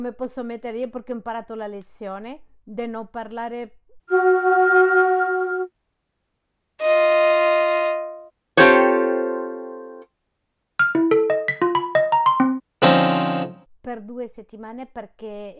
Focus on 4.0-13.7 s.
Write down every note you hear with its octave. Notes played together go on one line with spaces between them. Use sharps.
F#4 F6
F4 D#5
C4 F4 G4 A4 C5 C#5
F6
E4
A4
D#5
B6
F4
B5
D#5
A#5
C6
C4
D3 F3 C4 C#4 D#4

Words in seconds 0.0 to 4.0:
mi posso mettere io perché ho imparato la lezione, di non parlare